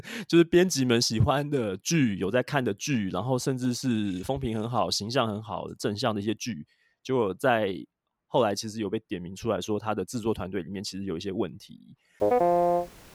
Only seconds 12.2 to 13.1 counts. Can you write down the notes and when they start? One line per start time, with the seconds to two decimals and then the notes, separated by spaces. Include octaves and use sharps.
12.21 G#2
12.31 B3
12.40 F3